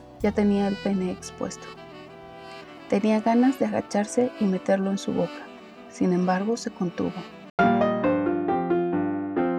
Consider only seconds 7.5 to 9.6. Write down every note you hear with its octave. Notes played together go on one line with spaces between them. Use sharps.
A#2 G3 F5
D#5
G2 C5
F4
F3 C4 G4
F4
G2
F3 C4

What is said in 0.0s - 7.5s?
ya tenía el pene expuesto. Tenía ganas de agacharse y meterlo en su boca. Sin embargo, se contuvo.